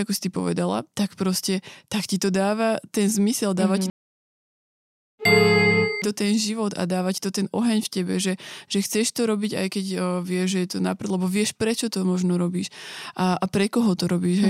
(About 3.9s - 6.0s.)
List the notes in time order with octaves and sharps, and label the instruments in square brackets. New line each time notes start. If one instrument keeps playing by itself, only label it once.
[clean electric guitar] G#2 F3 F5 [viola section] G#4 A4 [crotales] C7